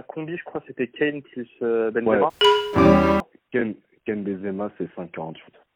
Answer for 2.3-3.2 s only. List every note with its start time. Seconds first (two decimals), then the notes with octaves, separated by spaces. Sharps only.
2.41 G#4 B5
2.76 E2 G3 C#4 D6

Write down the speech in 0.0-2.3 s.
combi, je crois que c'était Kane plus euh, Benzema.